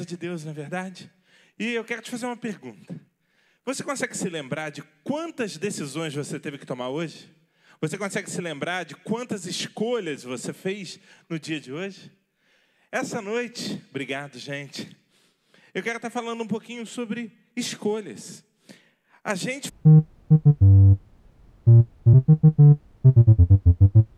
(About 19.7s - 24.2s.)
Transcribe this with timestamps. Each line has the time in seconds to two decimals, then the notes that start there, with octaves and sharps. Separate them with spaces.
19.85 D#3
20.30 D#3
20.45 D3
20.61 G2
21.67 A#2
22.06 A#2
22.13 C3
22.28 D#3
22.43 D#3
22.58 D3
23.04 C3
23.16 A#2
23.27 A2
23.38 F2
23.50 G2
23.65 F2
23.80 G2
23.95 A2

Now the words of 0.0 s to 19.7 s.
de Deus, não é verdade? E eu quero te fazer uma pergunta. Você consegue se lembrar de quantas decisões você teve que tomar hoje? Você consegue se lembrar de quantas escolhas você fez no dia de hoje? Essa noite, obrigado, gente. Eu quero estar falando um pouquinho sobre escolhas. A gente